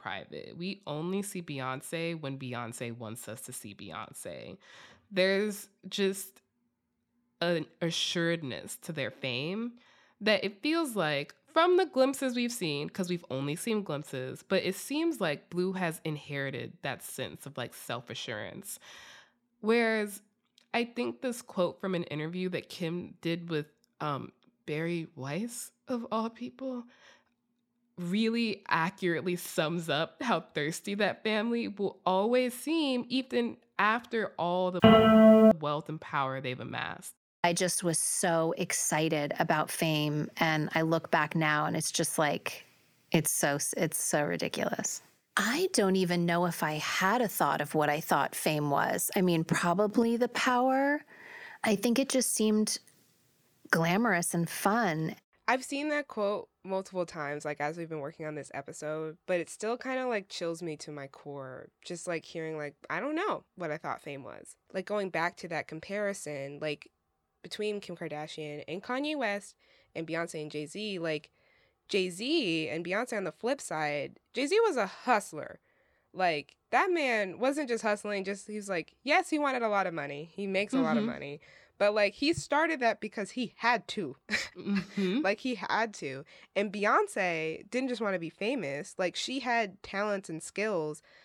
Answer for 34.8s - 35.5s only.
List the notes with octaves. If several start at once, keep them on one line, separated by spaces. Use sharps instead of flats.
A3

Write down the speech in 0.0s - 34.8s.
private. We only see Beyonce when Beyonce wants us to see Beyonce. There's just an assuredness to their fame that it feels like from the glimpses we've seen, because we've only seen glimpses, but it seems like Blue has inherited that sense of like self assurance. Whereas I think this quote from an interview that Kim did with um, Bari Weiss, of all people, really accurately sums up how thirsty that family will always seem, even after all the